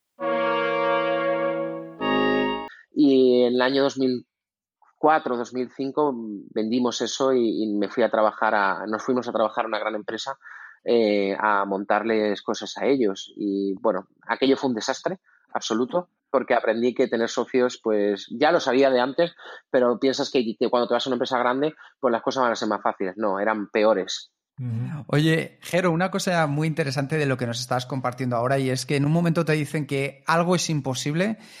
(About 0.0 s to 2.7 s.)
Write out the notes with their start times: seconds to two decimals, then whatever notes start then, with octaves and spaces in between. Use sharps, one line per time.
0.21 E3 A#3 C#5
2.00 G#1 G#4 C#5 D#5 A#5